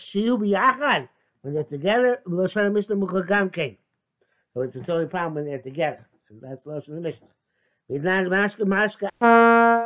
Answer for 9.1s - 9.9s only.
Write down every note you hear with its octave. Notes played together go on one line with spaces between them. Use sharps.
A#3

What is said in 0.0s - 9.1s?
Kshiyu B'yachad, when they're together, Lo Shana Mishnah Mukhagam came. So it's its only problem when they're together. And that's Losh in the Mishnah. Midnan mashka mashka